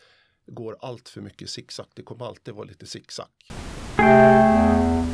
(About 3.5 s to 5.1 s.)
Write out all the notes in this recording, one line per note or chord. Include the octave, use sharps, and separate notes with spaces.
C3 A3 G#4 G5
E2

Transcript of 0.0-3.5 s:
går allt för mycket zigzag. Det kommer alltid vara lite zigzag.